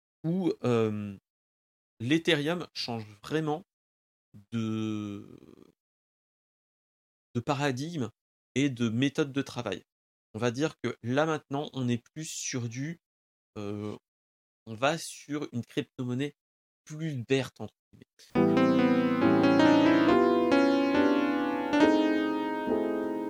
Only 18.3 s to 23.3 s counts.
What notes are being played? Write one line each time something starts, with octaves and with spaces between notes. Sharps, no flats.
A2 E3 G3 B3
C4
B3
A2 E3 G3 C#4
C#4
D#4
D4
E4
B3 E4 F4 G4 B4
C#4
B3 D4 E4 G4 B4
D4
A3 C4 D#4 E4 G#4
A3 C4 E4 G#4